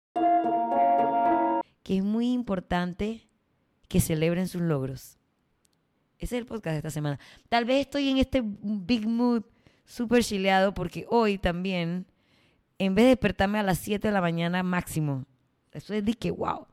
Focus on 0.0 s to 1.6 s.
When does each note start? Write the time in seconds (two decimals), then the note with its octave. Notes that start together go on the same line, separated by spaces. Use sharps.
0.16 E4 F5
0.44 A#3 F5
0.71 C#4 F5
0.98 A#3 F5
1.25 E4